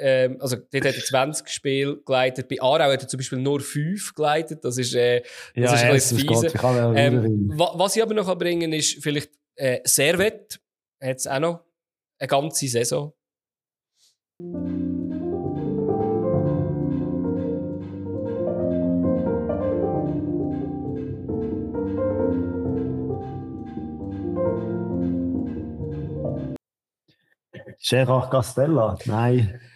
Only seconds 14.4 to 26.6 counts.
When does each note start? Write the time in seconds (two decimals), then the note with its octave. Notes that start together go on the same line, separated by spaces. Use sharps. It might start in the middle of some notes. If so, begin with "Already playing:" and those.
Already playing: F3
14.53 F2 D4
14.76 F2
14.98 F2 D#4
15.10 D#4
15.20 F2 F4
15.32 G4
15.43 D2 G4
15.57 A#4
15.65 G3 A4
15.78 A4
15.88 A2 G4
16.00 A4
16.11 F3
16.23 C5
16.33 D2
16.56 D2
16.79 F2
17.01 F2
17.23 G2 A#4
17.34 C5
17.43 G2 A#4
17.68 G2
17.92 G2
18.05 A#4
18.14 A2 C5
18.25 A#4
18.36 F3 C5
18.47 D5
18.58 F2 D#5
18.82 F2
19.03 D#2 C5
19.26 D#2 A#4
19.49 G2 D5
19.60 C5
19.71 F3 A4
19.82 G4
19.93 D2 D#4
20.05 D4
20.16 D2 D#4
20.28 F4
20.39 F2 G4
20.61 F2 G4
20.84 C2 A4
21.07 C2
21.28 D#2 A4
21.52 D#2
21.73 G2 A#4
21.96 G2 C5
22.10 A4
22.19 F2 A#4
22.42 F2
22.53 A#4
22.65 C2 A4
22.86 C2
22.98 A4
23.09 C2 G4
23.32 C2
23.54 D#2
23.77 D#2
23.99 G2
24.22 F3
24.36 C5
24.45 A2 A#4
24.67 F3
24.90 F2
25.11 F2
25.35 D#2
25.56 D#2
25.79 D2 A#4
26.03 D2 A#4
26.16 C5
26.25 C2 D5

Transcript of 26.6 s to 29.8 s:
Gerard Castella, nein.